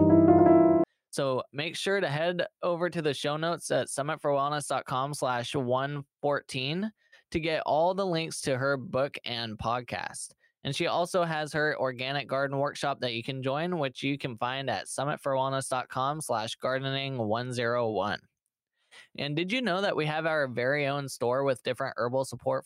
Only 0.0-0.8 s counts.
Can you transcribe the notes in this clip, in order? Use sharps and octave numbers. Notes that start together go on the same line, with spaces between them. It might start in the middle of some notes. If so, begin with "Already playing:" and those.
Already playing: G2 E3 G3 D#4
E4
F4
F4
E4